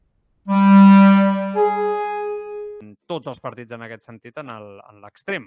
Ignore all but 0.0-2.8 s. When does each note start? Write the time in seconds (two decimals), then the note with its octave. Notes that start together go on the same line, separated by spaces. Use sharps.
0.48 G3
1.56 G#4